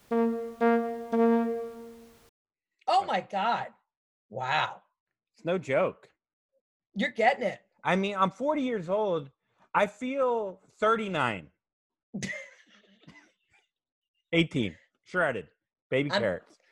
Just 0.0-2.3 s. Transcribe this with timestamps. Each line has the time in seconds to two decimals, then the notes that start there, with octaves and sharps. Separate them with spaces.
0.11 A#3
0.61 A#3
1.12 A#3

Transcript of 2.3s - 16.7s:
Oh my God. Wow. It's no joke. You're getting it. I mean, I'm 40 years old. I feel 39. 18, shredded, baby I'm- carrots.